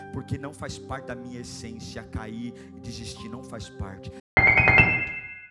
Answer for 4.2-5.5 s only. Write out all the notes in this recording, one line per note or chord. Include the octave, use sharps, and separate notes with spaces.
C7
C#7
D#7
C7
E7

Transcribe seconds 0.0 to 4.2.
porque não faz parte da minha essência cair e desistir, não faz parte.